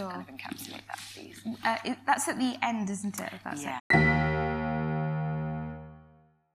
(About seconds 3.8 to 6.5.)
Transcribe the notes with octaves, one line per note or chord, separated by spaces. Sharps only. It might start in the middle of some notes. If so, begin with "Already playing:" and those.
D#2 B6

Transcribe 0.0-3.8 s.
to kind of encapsulate that, please? Uh, it, that's at the end, isn't it, of that yeah.